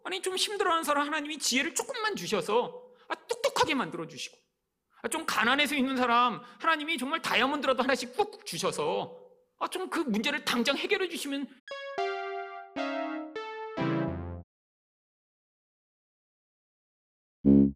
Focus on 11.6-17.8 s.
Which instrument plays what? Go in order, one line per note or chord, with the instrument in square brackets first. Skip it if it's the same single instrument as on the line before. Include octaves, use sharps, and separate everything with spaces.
[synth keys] C#5 G#6
G4 F5
C#4 D#4 E5 F5
A4
C#3 E3 G3 C4 E4
F2
[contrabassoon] C#2